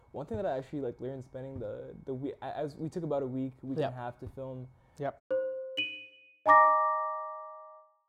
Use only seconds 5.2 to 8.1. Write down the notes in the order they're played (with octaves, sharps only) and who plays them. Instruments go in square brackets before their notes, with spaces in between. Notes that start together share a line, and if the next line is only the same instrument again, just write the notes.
[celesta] C5
D#7 F#7
D#5 G#5 A#5 D6 A#6